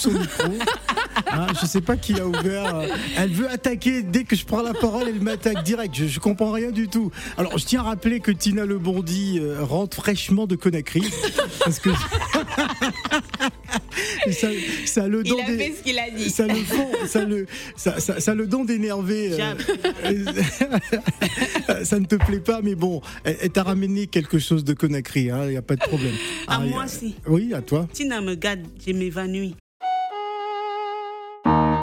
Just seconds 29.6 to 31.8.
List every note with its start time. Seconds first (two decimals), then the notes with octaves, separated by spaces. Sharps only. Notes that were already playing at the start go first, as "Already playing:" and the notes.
29.82 F#5
30.13 G#4
31.45 D#2 D#4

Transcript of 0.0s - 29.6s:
son micro. Hein, je sais pas qui a ouvert. Euh, elle veut attaquer dès que je prends la parole, elle m'attaque direct. Je, je, comprends rien du tout. Alors, je tiens à rappeler que Tina Le Bondi euh, rentre fraîchement de Conakry parce que. ça, ça le don il a fait ce qu'il a dit. Ça le fond, ça le, ça, ça, ça le don d'énerver. Euh, ça ne te plaît pas, mais bon, elle, t'a ramené quelque chose de Conakry, il hein, n'y a pas de problème. À ah, moi aussi. Oui, à toi. Tina me garde, je m'évanouis.